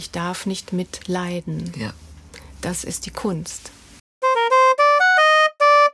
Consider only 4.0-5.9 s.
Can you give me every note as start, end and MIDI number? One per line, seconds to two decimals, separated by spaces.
4.23 4.34 72
4.35 4.47 70
4.51 4.72 72
4.79 4.98 74
5.00 5.17 78
5.18 5.46 75
5.61 5.86 74